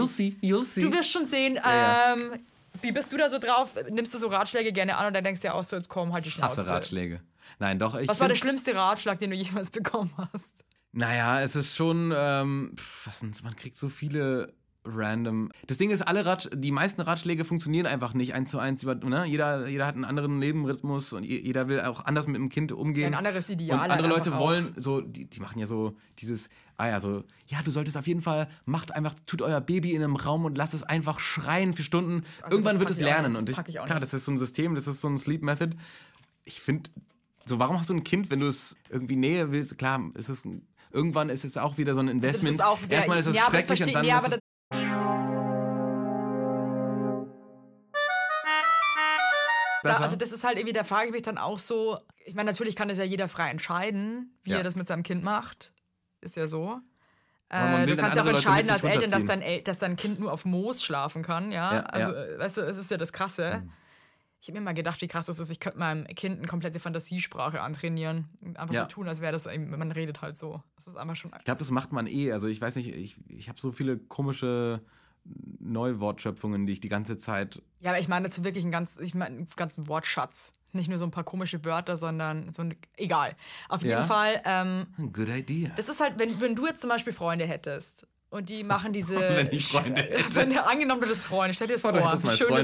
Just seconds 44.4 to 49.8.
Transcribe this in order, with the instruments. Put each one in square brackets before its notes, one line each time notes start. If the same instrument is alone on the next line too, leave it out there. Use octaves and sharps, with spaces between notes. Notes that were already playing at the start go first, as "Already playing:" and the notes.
[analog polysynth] C3 G#3 C4
[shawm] D5
F#5
D#5
D#4
E5
D6
D#4
F#5
D5
A#5
F#5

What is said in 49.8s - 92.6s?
da, besser. also das ist halt irgendwie, da frage ich mich dann auch so, ich meine, natürlich kann das ja jeder frei entscheiden, wie Ja. er das mit seinem Kind macht. Ist ja so. Äh, du kannst ja auch entscheiden als Eltern, dass dein, El dass dein Kind nur auf Moos schlafen kann, ja. Ja, also, äh, weißt du, es ist ja das Krasse. Ich habe mir mal gedacht, wie krass das ist. Ich könnte meinem Kind eine komplette Fantasiesprache antrainieren. Einfach Ja. so tun, als wäre das, eben- man redet halt so. Das ist einfach schon. Ich glaube, das macht man eh. Also ich weiß nicht, ich, ich habe so viele komische Neuwortschöpfungen, die ich die ganze Zeit. Ja, aber ich meine jetzt wirklich einen, ganz, ich meine, einen ganzen Wortschatz. Nicht nur so ein paar komische Wörter, sondern so ein. Egal. Auf jeden Ja. Fall. Ähm, Good idea. Das ist halt, wenn, wenn du jetzt zum Beispiel Freunde hättest und die machen diese. Wenn ich Freunde hätte. Wenn du angenommen du hättest Freunde, stell dir das Oh, vor, wie schön Freunde.